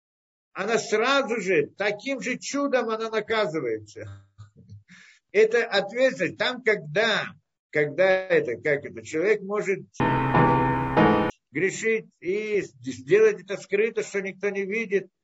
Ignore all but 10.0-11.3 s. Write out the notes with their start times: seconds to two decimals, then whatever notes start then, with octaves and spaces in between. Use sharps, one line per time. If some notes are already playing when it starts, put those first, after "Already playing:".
Already playing: C#2 C3 E3 A3 D#4
10.34 C#2 C3 E3
10.97 G#2 E3 A3 D#4